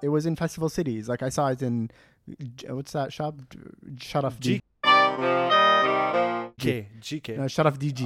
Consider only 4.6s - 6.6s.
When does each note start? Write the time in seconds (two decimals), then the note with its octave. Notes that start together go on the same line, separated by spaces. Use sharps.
4.84 C3 D#3 G3 D5
5.16 C3 F3
5.49 A#2 G3 D#5
5.81 C3 D#3 G3
6.12 A#2 F3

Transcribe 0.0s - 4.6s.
It was in Festival City. He's like, I saw it in, what's that shop? Sharaf DG.